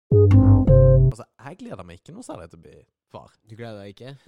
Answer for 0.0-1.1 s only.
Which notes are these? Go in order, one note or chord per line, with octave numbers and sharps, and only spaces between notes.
G2 G#4
G#1 C4
G1 C3 C5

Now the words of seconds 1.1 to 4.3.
Altså, jeg gleder meg ikke noe særlig til å bli far. Du gleder deg ikke?